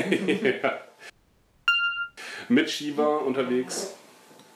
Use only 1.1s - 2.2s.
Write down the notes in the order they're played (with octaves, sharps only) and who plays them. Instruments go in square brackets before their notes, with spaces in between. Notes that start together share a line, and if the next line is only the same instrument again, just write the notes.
[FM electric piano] F6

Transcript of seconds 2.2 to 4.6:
mit Shiva unterwegs.